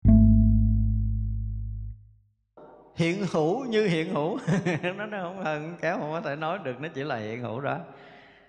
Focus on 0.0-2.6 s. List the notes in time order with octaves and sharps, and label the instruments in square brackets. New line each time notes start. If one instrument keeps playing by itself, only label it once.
[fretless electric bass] G#1 A3